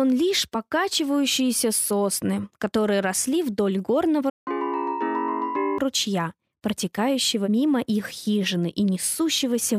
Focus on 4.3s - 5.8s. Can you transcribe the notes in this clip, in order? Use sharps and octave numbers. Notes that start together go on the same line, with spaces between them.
C#4 F4 G#4 C6
B5
A#5
A#5
A#3 C#4 E4 G#4 A#5
B5
C6
B5
D4 G4 C6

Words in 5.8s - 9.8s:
ручья, протекающего мимо их хижины и несущегося